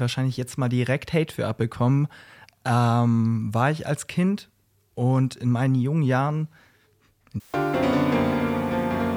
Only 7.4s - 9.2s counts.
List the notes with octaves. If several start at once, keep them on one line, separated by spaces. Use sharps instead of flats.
D3 F4 G4
F#2 C4
B3 C#4
D3
F#2 A#3 C4
F#2
A#3
F3
F3 A#3
F#2
A#3